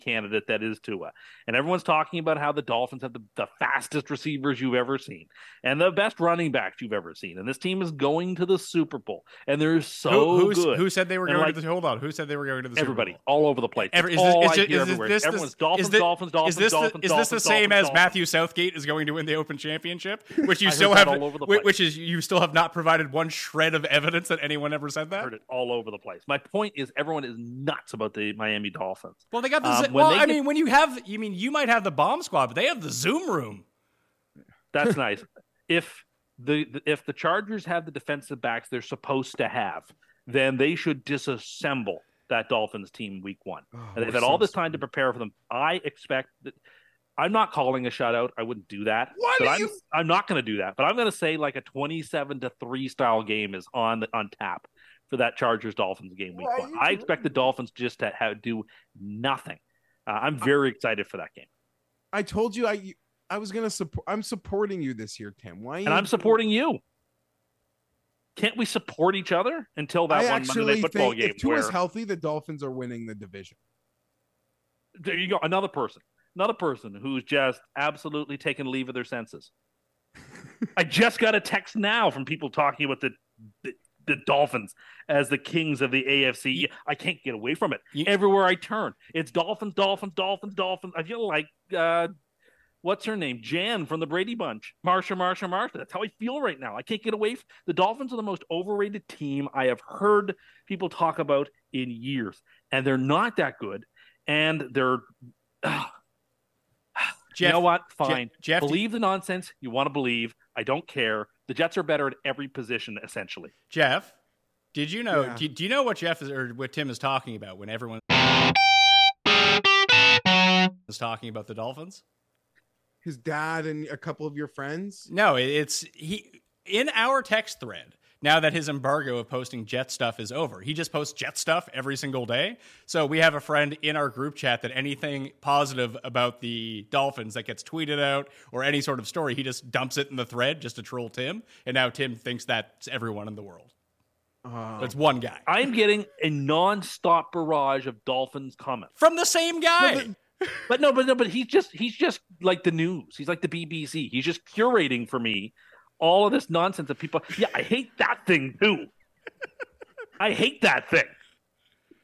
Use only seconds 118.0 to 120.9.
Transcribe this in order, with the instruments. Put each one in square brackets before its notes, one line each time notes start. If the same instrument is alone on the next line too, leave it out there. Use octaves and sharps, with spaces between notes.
[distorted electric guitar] E2 C3
G5
G3 G#4
G4
B4 A5
F#3